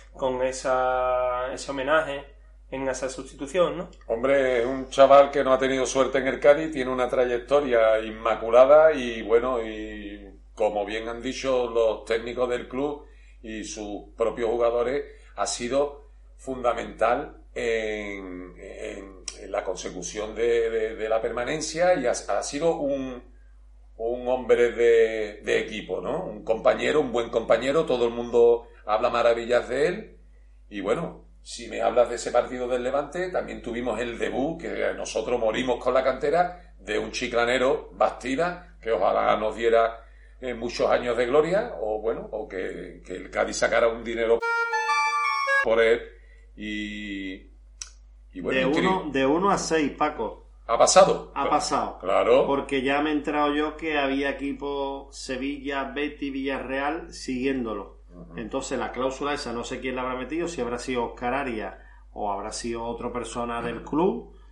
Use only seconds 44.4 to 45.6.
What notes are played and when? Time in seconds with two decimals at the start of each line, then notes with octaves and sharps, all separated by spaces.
44.41 A#4
44.72 A5
44.88 D6
45.24 C#6
45.47 C#5